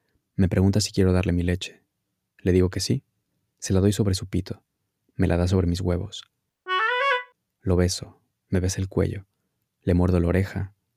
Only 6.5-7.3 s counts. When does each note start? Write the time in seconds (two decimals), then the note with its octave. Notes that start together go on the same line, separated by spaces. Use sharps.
6.68 F#4
6.79 A4
6.90 B4
7.01 C#5
7.11 B4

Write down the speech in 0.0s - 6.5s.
Me pregunta si quiero darle mi leche. Le digo que sí. Se la doy sobre su pito. Me la da sobre mis huevos.